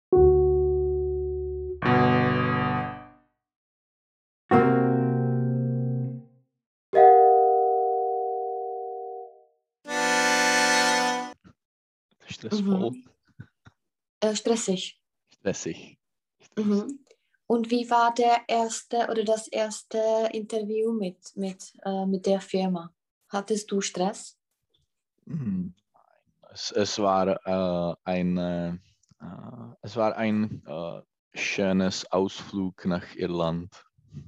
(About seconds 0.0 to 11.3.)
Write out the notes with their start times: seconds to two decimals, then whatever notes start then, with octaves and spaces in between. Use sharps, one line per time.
0.13 D2 F#4
1.82 G1 B2
4.51 C3 A#3 C4 F#4
6.93 G4 A#4 D#5 F5 F#5
9.88 F3 B3 D4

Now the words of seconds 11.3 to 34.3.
Stressvoll, Äh, stressig. stressig. Mhm. Und wie war der erste oder das erste Interview mit, mit, äh, mit der Firma? Hattest du Stress? Hm, Es, es war äh, ein, äh, äh, es war ein äh, schönes Ausflug nach Irland.